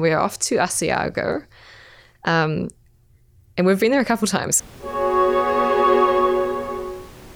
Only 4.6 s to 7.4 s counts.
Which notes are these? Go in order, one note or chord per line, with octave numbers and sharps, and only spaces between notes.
B3 F#4 G#4 C#5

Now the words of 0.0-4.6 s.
We're off to Asiago. Um, and we've been there a couple times.